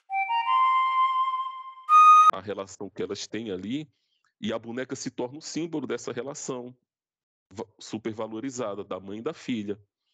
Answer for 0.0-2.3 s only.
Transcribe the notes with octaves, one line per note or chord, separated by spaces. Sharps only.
G5
A#5
C6
D#6